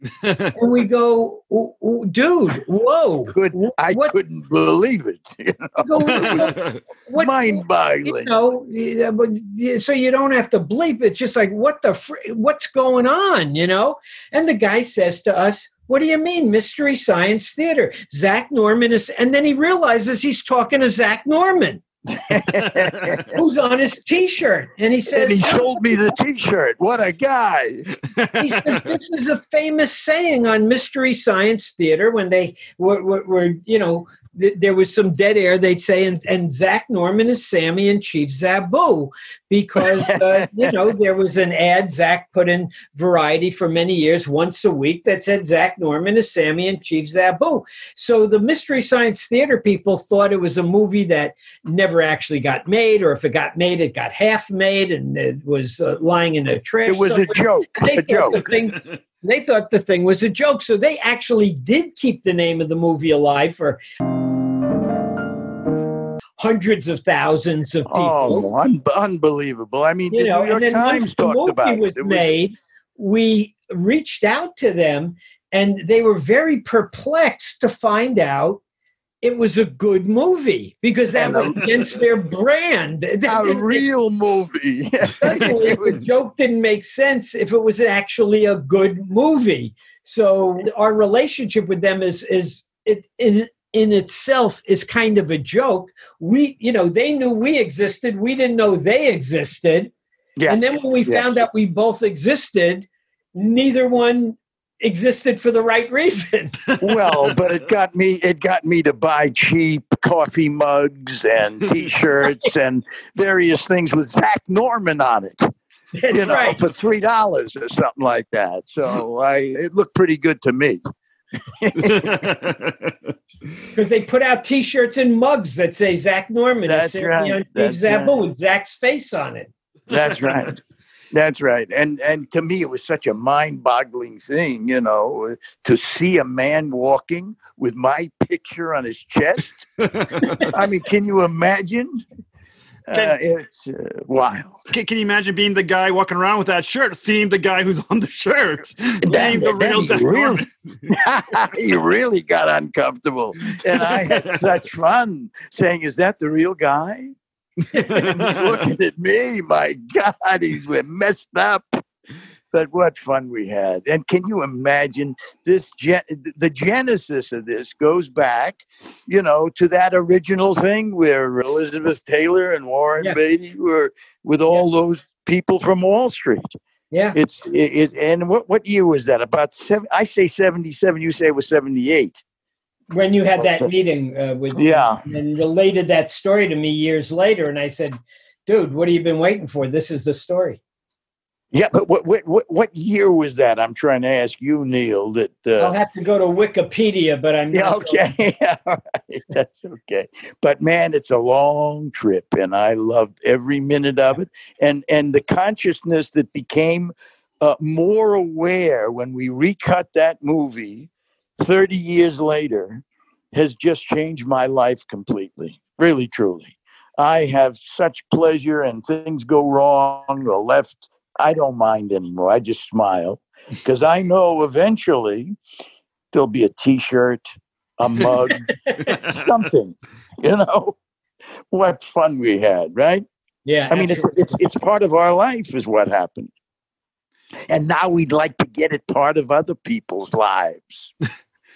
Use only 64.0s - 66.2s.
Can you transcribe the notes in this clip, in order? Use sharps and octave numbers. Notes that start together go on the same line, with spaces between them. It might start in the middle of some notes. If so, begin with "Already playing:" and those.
Already playing: C3 F3 C4 D#4 F5
D5
G2 D#3 A3 D#5
D5
F5
D#5
F6
D#3 A#3 D#4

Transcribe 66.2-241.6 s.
hundreds of thousands of people Oh, un- unbelievable! I mean, you the know New York Times talked movie about was it. Made we reached out to them and they were very perplexed to find out it was a good movie because that was against their brand a real movie. Suddenly, It the joke didn't make sense if it was actually a good movie. So our relationship with them is is it in in itself is kind of a joke. We, you know, they knew we existed. We didn't know they existed. Yes, and then when we yes. found out we both existed, neither one existed for the right reason. well, but it got me. It got me to buy cheap coffee mugs and T-shirts and various things with Zack Norman on it. That's you know, right. for three dollars or something like that. So I, it looked pretty good to me. Because they put out T-shirts and mugs that say Zack Norman. That's is right. on That's right. with Zack's face on it. That's right. That's right. And and to me, it was such a mind-boggling thing, you know, to see a man walking with my picture on his chest. I mean, can you imagine? Uh, it's uh, wild. can, can you imagine being the guy walking around with that shirt, seeing the guy who's on the shirt, being the real Zack really- he really got uncomfortable, and I had such fun saying, "Is that the real guy?" He's looking at me. My God, he's we're messed up. But what fun we had! And can you imagine this? Gen- the genesis of this goes back, you know, to that original thing where Elizabeth Taylor and Warren Yeah. Beatty were with all those people from Wall Street. Yeah. It's it, it and what what year was that? About seven. I say seventy seven. You say it was seventy eight. When you had that meeting uh, with Yeah. and related that story to me years later, and I said, "Dude, what have you been waiting for? This is the story." Yeah, but what what what, what year was that? I'm trying to ask you, Neil. That I'll uh, have to go to Wikipedia, but I'm yeah, okay, right, that's okay. But man, it's a long trip, and I loved every minute of it. And and the consciousness that became uh, more aware when we recut that movie thirty years later has just changed my life completely. Really, truly. I have such pleasure, and things go wrong or left I don't mind anymore. I just smile because I know eventually there'll be a T-shirt, a mug, something. You know, what fun we had, right? Yeah. I mean, it's, it's it's part of our life, is what happened. And now we'd like to get it part of other people's lives.